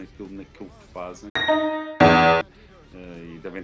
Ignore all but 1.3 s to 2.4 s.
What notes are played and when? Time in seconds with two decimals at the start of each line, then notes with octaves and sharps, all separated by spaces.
1.35 A#6
1.48 D#4
2.00 E2